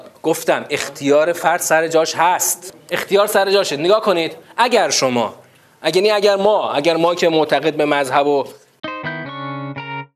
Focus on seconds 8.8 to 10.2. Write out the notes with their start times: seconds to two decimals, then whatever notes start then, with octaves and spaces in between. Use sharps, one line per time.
8.84 D#4 C5
9.03 D#3 B3 E4 G6
9.25 C#3 C#4 D4 C#6
9.76 C#3 A#4 A#5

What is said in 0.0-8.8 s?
گفتم اختیار فرد سر جاش هست. اختیار سر جاشه. نگاه کنید. اگر شما اگر نی اگر ما اگر ما که معتقد به مذهب و